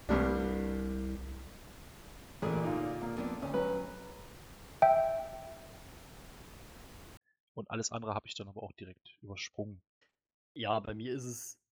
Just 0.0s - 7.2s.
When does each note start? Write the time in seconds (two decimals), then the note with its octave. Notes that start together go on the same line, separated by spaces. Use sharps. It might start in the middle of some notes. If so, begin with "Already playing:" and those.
0.09 C2 G2 C3 D4
2.42 A1 A#2 D3 G#4
2.64 D#4 F4
3.02 A#3
3.17 F2 B3 D4
3.42 D2 C#4
3.54 F#3 B4
4.82 E5 G5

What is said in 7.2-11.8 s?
Und alles andere habe ich dann aber auch direkt übersprungen. Ja, bei mir ist es